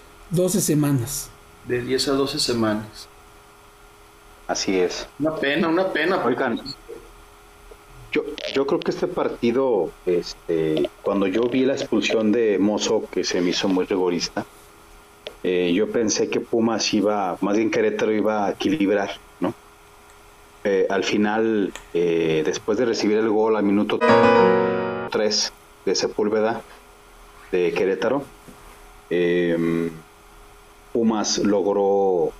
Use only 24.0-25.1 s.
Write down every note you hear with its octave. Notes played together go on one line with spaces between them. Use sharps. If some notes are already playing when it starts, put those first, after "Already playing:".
Already playing: A#3 B4 D#5
A#2 A#4 C#5
A#2 B4
F#3 A#4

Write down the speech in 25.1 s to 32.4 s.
3 de Sepúlveda de Querétaro, Pumas logró